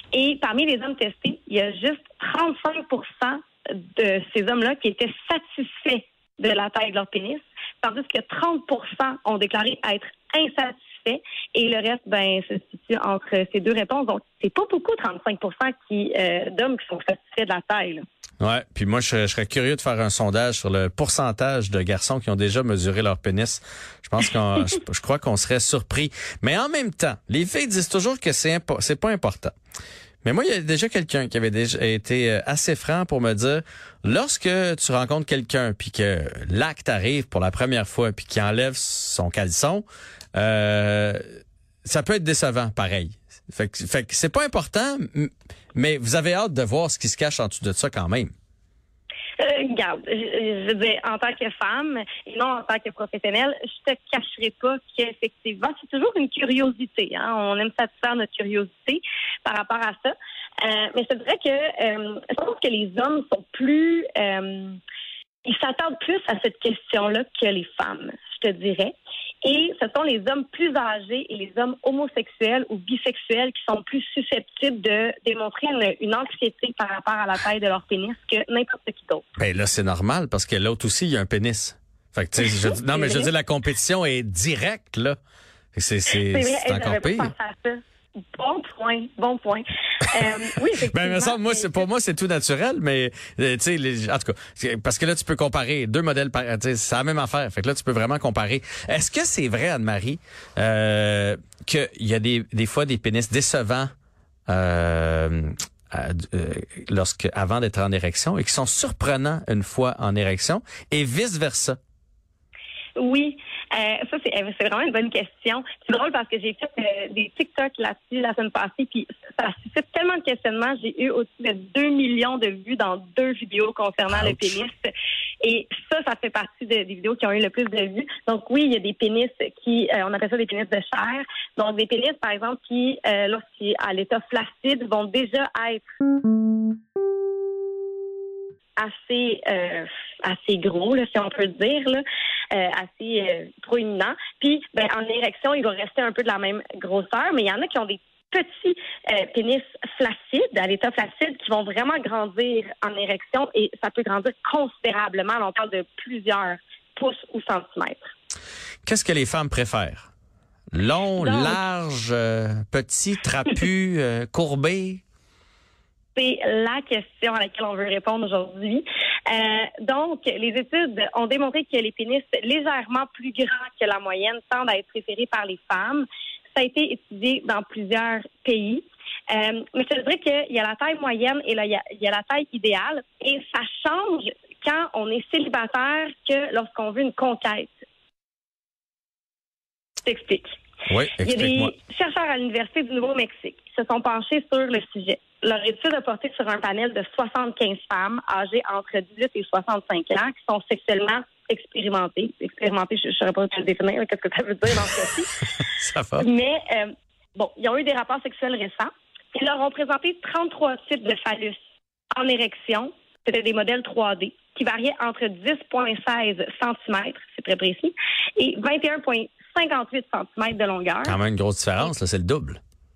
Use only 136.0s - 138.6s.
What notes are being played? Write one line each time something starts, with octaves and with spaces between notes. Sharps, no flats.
C#4
A3
G4